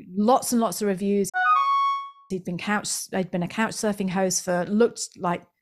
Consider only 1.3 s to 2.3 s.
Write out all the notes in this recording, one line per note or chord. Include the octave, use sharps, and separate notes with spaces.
F#5
D#6
C#6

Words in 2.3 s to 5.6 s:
He'd been couch he'd been a couch surfing host for looked like